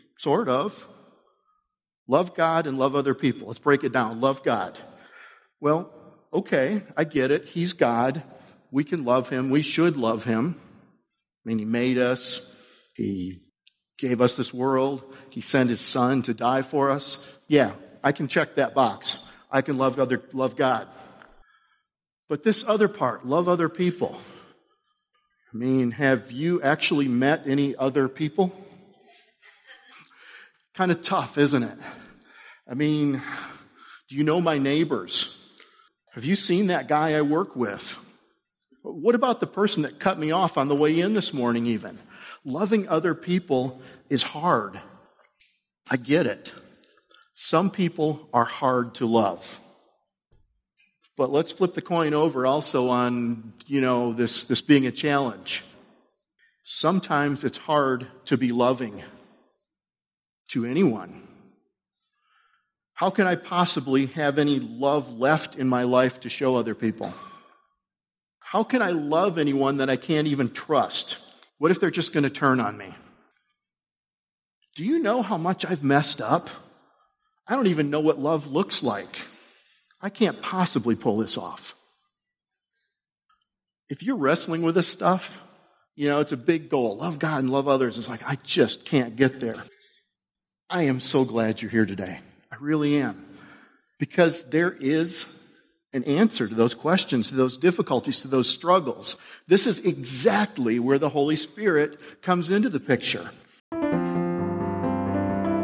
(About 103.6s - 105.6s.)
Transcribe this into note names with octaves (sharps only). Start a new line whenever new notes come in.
E4
D4
F3 C4
F3
G2
G2
G2 C4
G2
D4
G2
E4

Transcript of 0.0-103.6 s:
Sort of. Love God and love other people. Let's break it down. Love God. Well, okay, I get it. He's God. We can love him. We should love him. I mean, he made us. He gave us this world. He sent his son to die for us. Yeah, I can check that box. I can love other, love God. But this other part, love other people. I mean, have you actually met any other people? Kind of tough, isn't it? I mean, do you know my neighbors? Have you seen that guy I work with? What about the person that cut me off on the way in this morning, even? Loving other people is hard. I get it. Some people are hard to love. But let's flip the coin over also on, you know, this, this being a challenge. Sometimes it's hard to be loving to anyone. How can I possibly have any love left in my life to show other people? How can I love anyone that I can't even trust? What if they're just going to turn on me? Do you know how much I've messed up? I don't even know what love looks like. I can't possibly pull this off. If you're wrestling with this stuff, you know, it's a big goal. Love God and love others. It's like, I just can't get there. I am so glad you're here today. I really am. Because there is an answer to those questions, to those difficulties, to those struggles. This is exactly where the Holy Spirit comes into the picture.